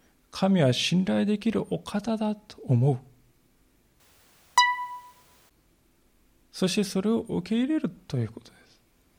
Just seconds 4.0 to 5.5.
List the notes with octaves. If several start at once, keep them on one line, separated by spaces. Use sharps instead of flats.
B5